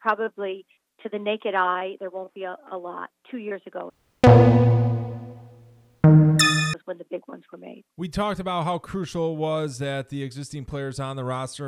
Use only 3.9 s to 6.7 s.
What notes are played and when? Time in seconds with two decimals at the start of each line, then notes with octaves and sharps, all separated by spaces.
4.24 A#2 B3
6.04 D#3
6.39 D#6 A6